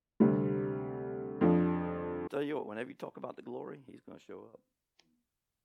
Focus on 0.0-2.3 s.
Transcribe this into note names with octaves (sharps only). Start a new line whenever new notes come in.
D2 C3 G3 C4
F2 F3 D4